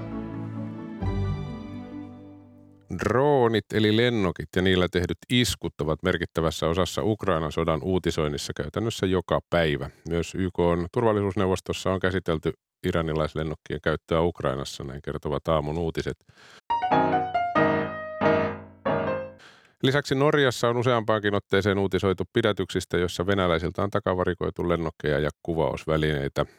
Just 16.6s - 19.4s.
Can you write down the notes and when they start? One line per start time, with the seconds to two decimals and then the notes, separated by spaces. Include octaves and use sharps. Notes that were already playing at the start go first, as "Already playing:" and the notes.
16.70 A#5
16.82 F#5
16.91 F#2 D#3 F#3 C4 D#4 G#5
17.12 F#5
17.34 F5
17.55 G#1 F#2 D#3 A#3 D#4 D#5
18.21 G#1 F#2 D#3 A#3 D#4
18.85 G#1 F#2 D#3 A#3 C#5
19.07 C5